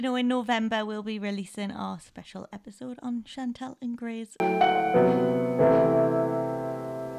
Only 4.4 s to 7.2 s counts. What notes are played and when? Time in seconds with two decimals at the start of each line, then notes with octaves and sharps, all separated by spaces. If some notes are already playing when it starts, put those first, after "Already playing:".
Already playing: F#3 A3 E4 G5
4.61 F#5
4.94 C3 F#3 B3
5.59 C3 E3 A3 E4